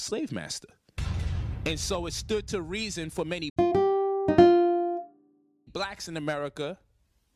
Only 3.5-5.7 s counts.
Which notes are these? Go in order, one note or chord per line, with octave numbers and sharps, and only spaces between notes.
F4
G4
D#4
F4